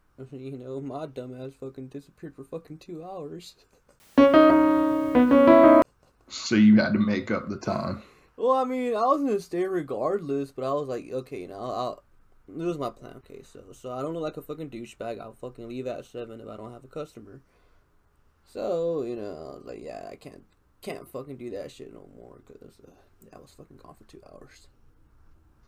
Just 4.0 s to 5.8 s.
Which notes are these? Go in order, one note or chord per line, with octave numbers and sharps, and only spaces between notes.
C#4
D#4
D#4
B3
C#4
E4
D#4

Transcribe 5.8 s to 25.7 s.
So you had to make up the time. Well, I mean, I was gonna stay regardless, but I was like, okay, you know, I'll. This was my plan. Okay, so so I don't look like a fucking douchebag. I'll fucking leave at seven if I don't have a customer. So you know, I was like, yeah, I can't can't fucking do that shit no more because uh, yeah, I was fucking gone for two hours.